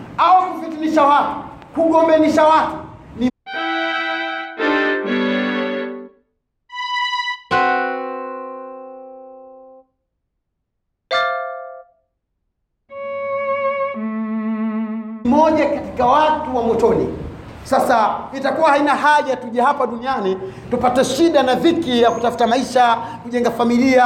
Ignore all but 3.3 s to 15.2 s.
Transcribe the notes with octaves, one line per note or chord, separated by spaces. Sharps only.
E4 F#5 G5
D4 D#4 F4 G4 A4 C5
G3 B3 D4 A4 C#5
B5
C4 F#4 B4
C5 E5 F5 D6 F6 A6
C#5
A3